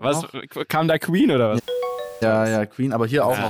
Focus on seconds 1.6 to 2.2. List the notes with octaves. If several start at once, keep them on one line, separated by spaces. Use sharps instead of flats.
B4
F#5 C#6
D5